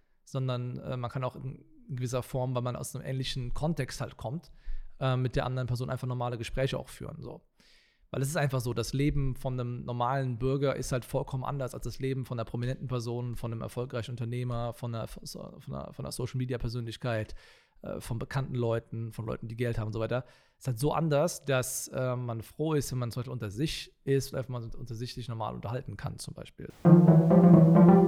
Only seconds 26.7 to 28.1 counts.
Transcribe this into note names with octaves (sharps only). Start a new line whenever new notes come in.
D#3 F3
E3 F#3
F3 G3
F3
E3 F#3
F3 G3
G3